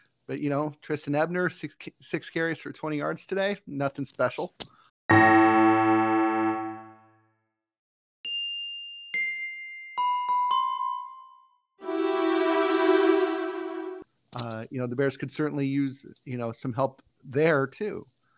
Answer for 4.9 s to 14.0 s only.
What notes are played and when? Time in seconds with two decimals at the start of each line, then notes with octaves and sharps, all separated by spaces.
5.10 A2 A#6
8.25 F7
9.14 C7
9.98 B5
10.29 B5
10.51 C6
11.83 E4 F#4 G4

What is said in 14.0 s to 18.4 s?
Uh, you know, the Bears could certainly use you know some help there too.